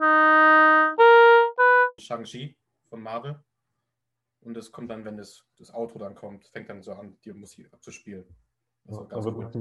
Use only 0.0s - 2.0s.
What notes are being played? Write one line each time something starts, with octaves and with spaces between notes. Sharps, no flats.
D#4
A#4
B4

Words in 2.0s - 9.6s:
Shang-Chi von Marvel. Und das kommt dann, wenn das, das Outro dann kommt, fängt dann so an, die Musik abzuspielen. Also wird cool.